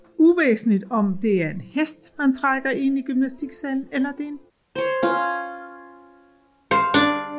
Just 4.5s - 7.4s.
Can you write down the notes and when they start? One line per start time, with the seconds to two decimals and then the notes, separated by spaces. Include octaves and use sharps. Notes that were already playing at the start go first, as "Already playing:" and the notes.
4.75 C5 C#5
5.03 C#4 F4
6.71 C5 F5
6.94 D4 D5